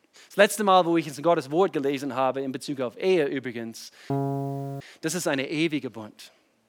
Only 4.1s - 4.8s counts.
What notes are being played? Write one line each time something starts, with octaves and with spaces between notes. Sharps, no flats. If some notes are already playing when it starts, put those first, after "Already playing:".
Already playing: C#3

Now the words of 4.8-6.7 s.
das ist eine ewige Bund